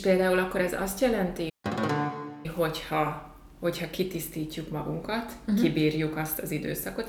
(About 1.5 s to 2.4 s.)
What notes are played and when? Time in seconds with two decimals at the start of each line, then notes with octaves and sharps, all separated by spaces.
1.66 G2
1.72 E2
1.77 A2
1.83 D#3
1.89 D3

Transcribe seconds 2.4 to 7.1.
hogyha hogyha kitisztítjuk magunkat, uh-huh. kibírjuk azt az időszakot,